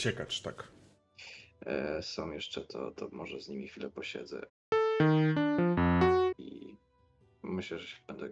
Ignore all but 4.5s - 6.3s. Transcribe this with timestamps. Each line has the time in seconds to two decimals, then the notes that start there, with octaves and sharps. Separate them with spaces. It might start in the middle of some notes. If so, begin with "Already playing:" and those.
4.72 A4
5.00 D#3
5.36 D4
5.58 F3
5.77 F2
6.01 F#4